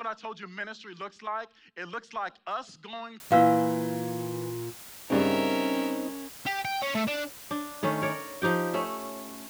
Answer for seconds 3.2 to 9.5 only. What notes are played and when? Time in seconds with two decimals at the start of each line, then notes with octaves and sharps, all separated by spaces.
3.32 A#2 E3 F5 E6
5.10 G2 C#3 C4 C#4 D#4 A#4 E5
6.46 G4
6.65 G5
6.82 C#4
6.95 A3
7.07 D4
7.51 D4
7.83 D#3 A3 C#4
8.02 A#4 C#5 D5
8.42 F3 D#4 G4 G5
8.73 A3 C#4 E5